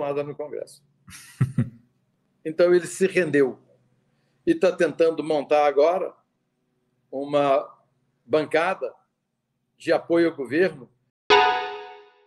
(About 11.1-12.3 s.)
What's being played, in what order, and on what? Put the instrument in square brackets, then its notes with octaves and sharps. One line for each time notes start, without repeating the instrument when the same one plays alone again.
[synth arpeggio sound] G#4 B4 F#5 A5 A#5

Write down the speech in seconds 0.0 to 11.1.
nada no Congresso. então ele se rendeu e está tentando montar agora uma bancada de apoio ao governo